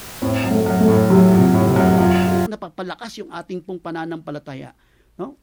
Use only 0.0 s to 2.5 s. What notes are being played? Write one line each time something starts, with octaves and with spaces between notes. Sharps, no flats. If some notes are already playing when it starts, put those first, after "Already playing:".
A2 C4
F#2
A3
F#2
A3
A2
C3 F#3
A#2
C3
A2
C3
F#2
F#2 F4
F4